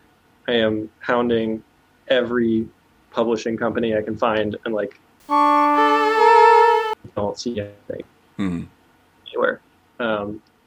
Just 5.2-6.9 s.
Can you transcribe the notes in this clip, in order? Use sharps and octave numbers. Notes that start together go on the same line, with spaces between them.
D4 C#6
A4
A#4